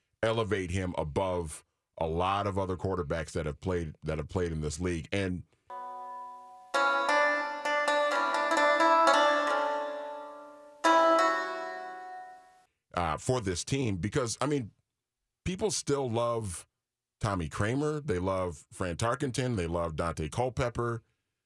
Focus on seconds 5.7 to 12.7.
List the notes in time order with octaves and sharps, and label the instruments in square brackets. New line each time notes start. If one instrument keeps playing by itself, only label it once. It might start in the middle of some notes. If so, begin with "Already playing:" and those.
Already playing: [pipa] F#3 B3
C#3 E3 B3 C#4
D4
D4
D4
E3 G3 B3 C#4
D4
E4
D4
E4
C#4
D4
D3 A3 C#4
E3 G3 C#4 E4
F#4